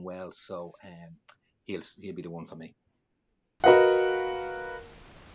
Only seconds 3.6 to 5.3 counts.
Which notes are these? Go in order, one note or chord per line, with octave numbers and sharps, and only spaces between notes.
F#4 A#4 B4 D#5 F5 F#5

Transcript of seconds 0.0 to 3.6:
well, so um, he'll he'll be the one for me.